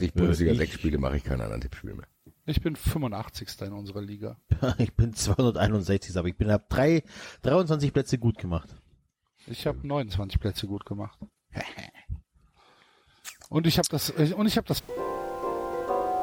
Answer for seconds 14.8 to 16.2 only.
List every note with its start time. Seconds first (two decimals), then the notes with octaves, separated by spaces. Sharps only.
14.89 B4
14.97 G3 A#3 D4 F4 C5
15.42 G3 A#3 D4 F4 C5
15.73 B4
15.80 C5
15.87 G3 B3 E4 C#5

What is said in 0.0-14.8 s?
ich Bundesliga ich- 6 spiele, mache ich keinen anderen Tippspiel mehr. Ich bin 85. in unserer Liga. Ich bin 261, aber ich bin hab drei, 23 Plätze gut gemacht. Ich habe 29 Plätze gut gemacht. Und ich habe das und ich habe das